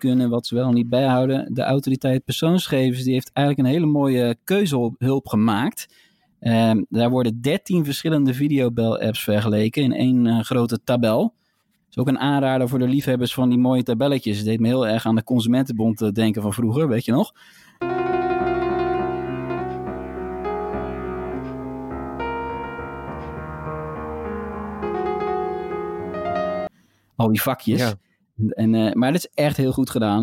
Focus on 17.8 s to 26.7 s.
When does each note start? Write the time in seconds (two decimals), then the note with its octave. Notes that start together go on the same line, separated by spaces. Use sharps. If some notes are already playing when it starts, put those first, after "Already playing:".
17.81 C3 F4
17.89 F#4
17.98 F4
18.06 F#4
18.10 C2 F4
18.22 F#4
18.30 F4
18.38 C2 F#4
18.47 F4
18.54 F#4
18.62 F4
18.69 C2 F#4
18.79 F4
18.87 F#4
18.94 C2 F4
19.27 C3
19.50 F4
19.56 C2 F#4
19.87 C2
20.16 F#3
20.45 F#3 G#4
20.73 C2
21.03 F#3
21.32 C3
21.62 C3
21.90 C#2
22.19 C#2 A#4
22.49 C#2
22.64 A#4
22.79 C#2
23.07 D#2
23.37 D#3
23.66 D#3
23.96 D#2
24.25 G#3
24.53 G#3
24.83 F3 G#4
24.94 F#4
25.06 G#4
25.11 F3
25.20 G#4
25.27 F#4
25.42 F3
25.70 F3 G#4
25.99 F#2
26.14 D#5
26.25 F#2 F5
26.35 D#5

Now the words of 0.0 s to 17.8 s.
kunnen, wat ze wel en niet bijhouden. De autoriteit persoonsgegevens die heeft eigenlijk een hele mooie keuzehulp gemaakt. Ehm, daar worden 13 verschillende videobel apps vergeleken in één grote tabel is ook een aanrader voor de liefhebbers van die mooie tabelletjes. Het deed me heel erg aan de Consumentenbond eh, denken van vroeger, weet je nog?